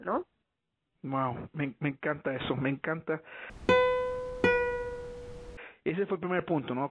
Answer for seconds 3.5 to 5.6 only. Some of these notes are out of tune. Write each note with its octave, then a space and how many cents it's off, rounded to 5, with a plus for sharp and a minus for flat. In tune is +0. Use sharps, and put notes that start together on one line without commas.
B4 +30
B4 -25